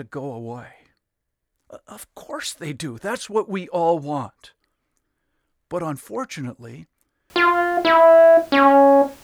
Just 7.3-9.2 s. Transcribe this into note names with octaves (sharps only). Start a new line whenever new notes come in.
F4
E4
C#4